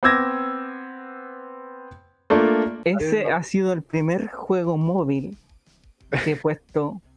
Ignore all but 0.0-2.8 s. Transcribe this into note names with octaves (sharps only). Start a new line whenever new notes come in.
B3 C4 D6 E6 G#6 A#6
A3 A#3 D4 F4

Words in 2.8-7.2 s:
Ese ha sido el primer juego móvil que he puesto